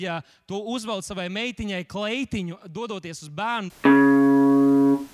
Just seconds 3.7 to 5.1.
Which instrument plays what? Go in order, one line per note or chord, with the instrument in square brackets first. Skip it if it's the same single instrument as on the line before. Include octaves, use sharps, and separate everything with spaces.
[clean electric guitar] C#3